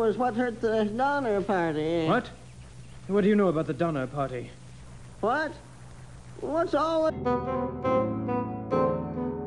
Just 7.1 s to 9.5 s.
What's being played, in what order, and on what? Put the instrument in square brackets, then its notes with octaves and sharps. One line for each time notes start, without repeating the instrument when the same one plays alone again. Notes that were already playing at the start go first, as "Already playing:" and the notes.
Already playing: [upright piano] E1 D2 C3
[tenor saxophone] B3
C4
B3
[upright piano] A1 A2 F#3 [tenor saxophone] C4
[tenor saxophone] B3
[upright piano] E2 D3 A3 D4 F#4 [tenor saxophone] C4
[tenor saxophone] B3